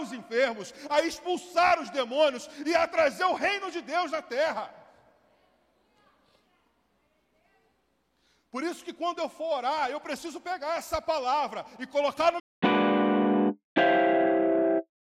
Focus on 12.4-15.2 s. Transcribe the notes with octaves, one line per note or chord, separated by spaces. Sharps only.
G#3 A#3 D4 F#4 B4 D5
E4 G4 C5 C#5 E5 F5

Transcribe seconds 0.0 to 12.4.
os enfermos, a expulsar os demônios e a trazer o reino de Deus na terra. Por isso que quando eu for orar, eu preciso pegar essa palavra e colocar no